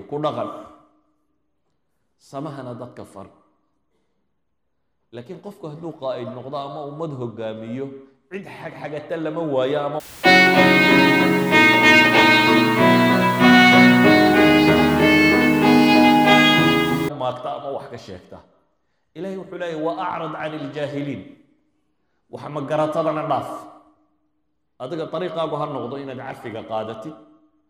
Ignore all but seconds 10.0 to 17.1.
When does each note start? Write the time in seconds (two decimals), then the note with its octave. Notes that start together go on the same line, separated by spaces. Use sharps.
10.25 C#3 F#3 C#4 E4 F#4
10.56 C#3 F#3 C#4 D#4 E4
10.87 C#3 F#3 C#4 E4
11.20 C#3 F#3 C#4 E4
11.51 B2 A3 D#4 E4
11.83 B2 A3 D#4 E4
12.14 B2 A3 D#4 E4
12.46 B2 A3 E4
12.78 B2 F#3 B3 E4
13.09 B2 F#3 B3
13.41 B2 F#3 B3 F#4
13.72 B2 F#3 B3
14.04 E2 D#3 G#3 D#4 F#4
14.35 E2 D#3 G#3 D#4 G#4
14.67 E2 D#3 G#3 D#4
14.99 E2 D#3 G#3 D#4 A4
15.31 D#3 G#3 B3 D#4
15.63 D#3 G#3 B3 D#4 G#4
15.94 D#3 G#3 B3 D#4
16.25 D#3 G#3 B3 D#4 G#4
16.57 E2 C#3 E3
16.90 C#3 E3